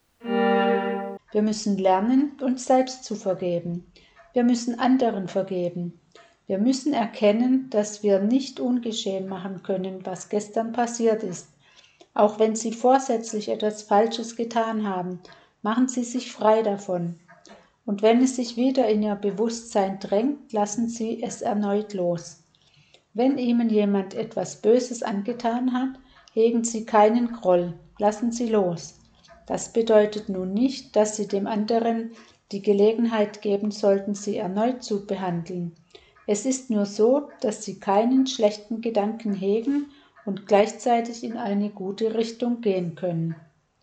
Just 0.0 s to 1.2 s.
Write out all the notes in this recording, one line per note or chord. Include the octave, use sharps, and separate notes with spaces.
G3 A#3